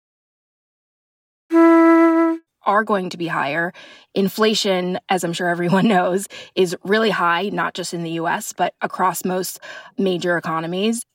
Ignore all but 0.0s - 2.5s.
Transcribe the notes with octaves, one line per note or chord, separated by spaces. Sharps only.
E4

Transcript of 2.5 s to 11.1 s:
are going to be higher. Inflation, as I'm sure everyone knows, is really high, not just in the US, but across most major economies.